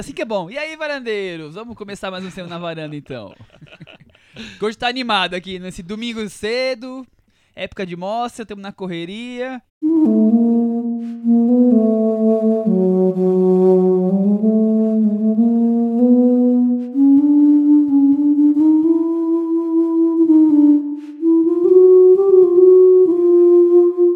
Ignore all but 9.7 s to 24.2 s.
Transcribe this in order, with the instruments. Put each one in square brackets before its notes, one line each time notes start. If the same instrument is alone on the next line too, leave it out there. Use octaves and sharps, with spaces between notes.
[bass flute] D#4
E4
D#4
A3
A#3
A#3
B3
A3
F#3
F#3
G3
G#3
A3
G#3
A3
A#3
B3
C#4
D4
C#4
D4
D4
D4
D#4
E4
E4
D#4
D4
E4
F4
G4
F#4
G4
F#4
F4
F#4
E4
F4